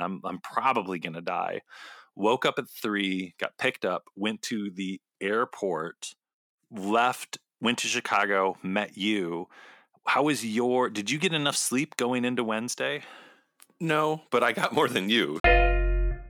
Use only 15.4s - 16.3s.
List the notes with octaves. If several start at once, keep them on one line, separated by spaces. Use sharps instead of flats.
F#1 F4 B4 D#5 F5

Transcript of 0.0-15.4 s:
I'm, I'm probably going to die. Woke up at three, got picked up, went to the airport, left, went to Chicago, met you. How was your, did you get enough sleep going into Wednesday? No, but I got more than you.